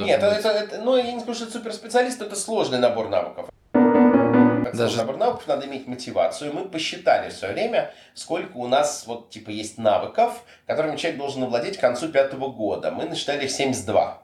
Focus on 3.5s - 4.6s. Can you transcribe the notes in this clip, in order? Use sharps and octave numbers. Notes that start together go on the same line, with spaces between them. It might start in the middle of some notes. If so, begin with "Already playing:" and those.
A#3 B3 D4
B3 D4
A#2 C#4
B3 D4